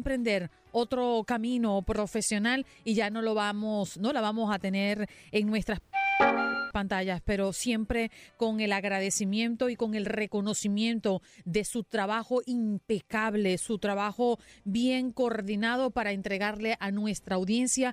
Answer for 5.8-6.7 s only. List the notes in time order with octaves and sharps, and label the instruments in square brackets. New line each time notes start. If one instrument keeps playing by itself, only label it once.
[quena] G5
[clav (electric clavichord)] A#3 C#4 G4
[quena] F6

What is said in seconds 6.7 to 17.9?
pantallas, pero siempre con el agradecimiento y con el reconocimiento de su trabajo impecable, su trabajo bien coordinado para entregarle a nuestra audiencia